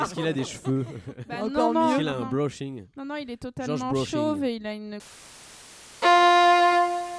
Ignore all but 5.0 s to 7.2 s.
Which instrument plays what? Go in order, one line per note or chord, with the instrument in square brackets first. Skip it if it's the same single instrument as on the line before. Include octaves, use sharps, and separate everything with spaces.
[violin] F4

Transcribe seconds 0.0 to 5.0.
Est-ce qu'il a des cheveux Bah, Encore non, non, mieux. Est-ce qu'il a un brushing Non, non, il est totalement chauve et il a une